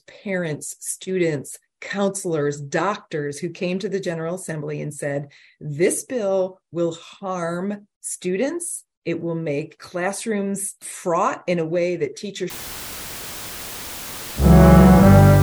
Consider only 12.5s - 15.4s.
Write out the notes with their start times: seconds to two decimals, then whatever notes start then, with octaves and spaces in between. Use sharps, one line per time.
14.40 C#2 E3 F#3
15.01 G1 G3